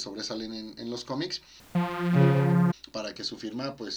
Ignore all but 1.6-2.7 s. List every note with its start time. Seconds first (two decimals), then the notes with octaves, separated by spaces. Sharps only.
1.75 F3
2.14 C#3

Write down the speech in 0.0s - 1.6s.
sobresalen en, en, los cómics